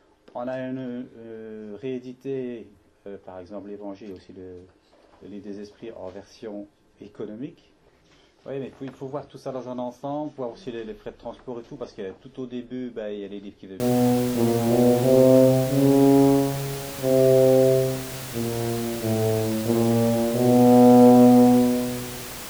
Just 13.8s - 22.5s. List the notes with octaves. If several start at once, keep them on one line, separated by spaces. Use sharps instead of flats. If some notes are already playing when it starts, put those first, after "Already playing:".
Already playing: B2
A#2
B2
C3
C#3
C3
A#2
A2
A#2
B2